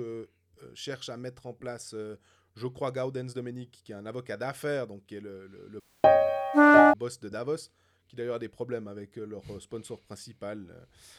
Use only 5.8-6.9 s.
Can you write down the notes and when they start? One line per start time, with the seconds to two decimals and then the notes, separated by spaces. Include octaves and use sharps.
6.04 C#5 D#5 G5
6.55 D4
6.74 D#5 F#5 G#5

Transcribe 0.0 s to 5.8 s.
que euh, cherche à mettre en place, euh, je crois, Gaudens Dominique, qui est un avocat d'affaires, donc qui est le, le- le